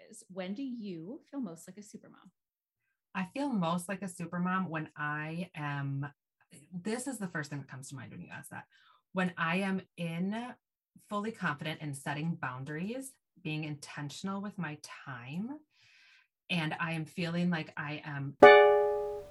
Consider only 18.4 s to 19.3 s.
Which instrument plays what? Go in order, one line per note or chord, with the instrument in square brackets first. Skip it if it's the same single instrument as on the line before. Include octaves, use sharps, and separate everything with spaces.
[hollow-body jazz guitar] G#4 [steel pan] D5 F#5